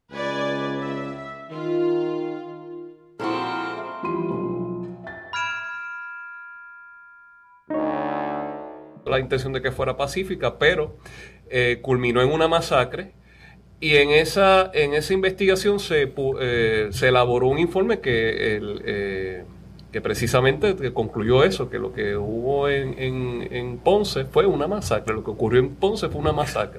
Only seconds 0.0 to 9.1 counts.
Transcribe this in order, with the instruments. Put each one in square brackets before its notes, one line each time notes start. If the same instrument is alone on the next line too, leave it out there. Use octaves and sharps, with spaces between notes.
[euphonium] C#2 [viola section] B4 D5 G#5
[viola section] E5
[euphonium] D#3 [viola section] F4
[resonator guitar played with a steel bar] A#2 F3 F#4 [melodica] G#3 A#4 [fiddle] C4 [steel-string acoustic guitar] E4 A4
[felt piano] E3 F3 G3 B5 C6 D#7
B1 F3
E5 A6
[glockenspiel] B5 F6 G#6 D7 E7
[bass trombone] D2 [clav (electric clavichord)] D#4 C#5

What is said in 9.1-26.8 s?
la intención de que fuera pacífica, pero culminó en una masacre y en esa en esa investigación se, se elaboró un informe que el que precisamente concluyó eso, que lo que hubo en, en, Ponce fue una masacre, lo que ocurrió en Ponce fue una masacre.